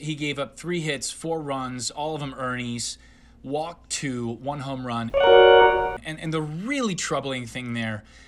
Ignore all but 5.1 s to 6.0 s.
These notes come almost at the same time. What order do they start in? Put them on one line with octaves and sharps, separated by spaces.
C#5 D5 F#5 A#4 F#4